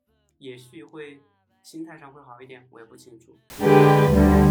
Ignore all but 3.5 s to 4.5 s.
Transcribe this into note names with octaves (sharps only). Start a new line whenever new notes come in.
D3 G#3 G4 B4
D2 D3 G3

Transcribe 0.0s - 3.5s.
也许会心态上会好一点，我也不清楚。